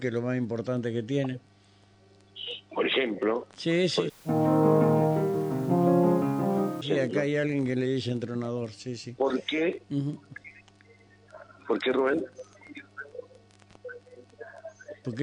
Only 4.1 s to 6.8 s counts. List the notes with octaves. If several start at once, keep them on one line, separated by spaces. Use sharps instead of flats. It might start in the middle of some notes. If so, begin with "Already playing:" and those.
A#2 D#3
C4
G#3
A#2
A#3
G3
D#3
C3
C#3 F3
C#4
G#3
C#3
F3 G3
D#4